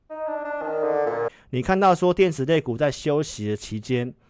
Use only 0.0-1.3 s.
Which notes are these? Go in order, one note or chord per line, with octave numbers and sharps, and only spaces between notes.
D#4
D4
D4
D#3
D3
A#2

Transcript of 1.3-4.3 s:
你看到说电子类股在休息的期间，